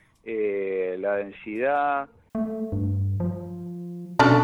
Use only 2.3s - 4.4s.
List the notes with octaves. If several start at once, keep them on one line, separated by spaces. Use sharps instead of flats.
A3
G2
F3
B2 C#4 D4 A4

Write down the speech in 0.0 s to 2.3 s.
eh, la densidad